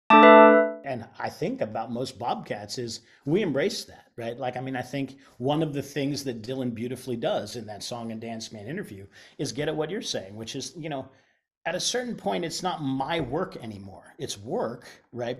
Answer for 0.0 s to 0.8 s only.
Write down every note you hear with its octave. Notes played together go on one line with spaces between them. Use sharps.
A3 D4 A4 A5 D6
B4 E5